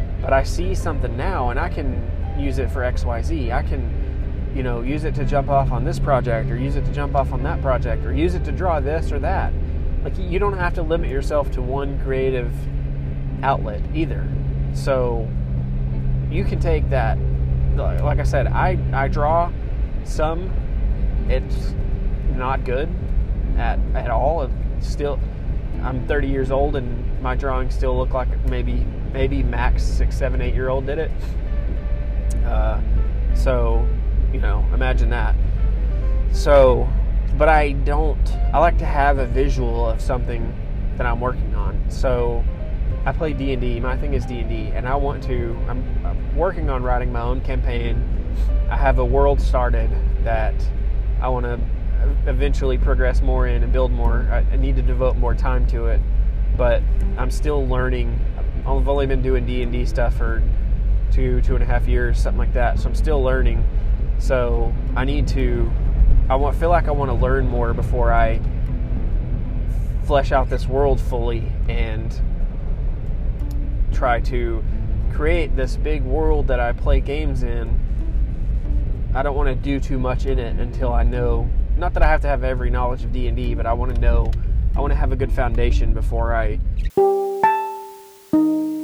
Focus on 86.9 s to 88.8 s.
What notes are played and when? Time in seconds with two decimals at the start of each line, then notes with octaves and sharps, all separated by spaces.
86.97 G4
87.44 A5
88.33 D#4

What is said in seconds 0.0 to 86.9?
but I see something now and I can use it for XYZ. I can, you know, use it to jump off on this project or use it to jump off on that project or use it to draw this or that. Like, you don't have to limit yourself to one creative outlet either. So you can take that. Like I said, I I draw some. It's not good at at all. Still, I'm 30 years old and my drawings still look like maybe maybe max six, seven, eight year old did it. Uh, so you know, imagine that. So, but I don't. I like to have a visual of something that I'm working on. So I play D and D. My thing is D and D, and I want to. I'm, I'm, working on writing my own campaign. I have a world started that I want to eventually progress more in and build more. I, I need to devote more time to it, but I'm still learning. I've only been doing D and D stuff for two, two and a half years, something like that. So I'm still learning. So I need to. I want feel like I want to learn more before I flesh out this world fully and try to create this big world that I play games in, I don't want to do too much in it until I know. Not that I have to have every knowledge of D and D, but I want to know. I want to have a good foundation before I